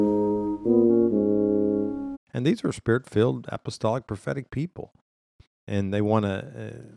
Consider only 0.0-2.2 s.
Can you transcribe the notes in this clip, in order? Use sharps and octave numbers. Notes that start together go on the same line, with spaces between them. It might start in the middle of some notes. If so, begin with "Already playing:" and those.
Already playing: G#2 D#4
A#2 B3
C#4
G#2 C#4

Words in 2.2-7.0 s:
and these are spirit filled, apostolic, prophetic people. And they want to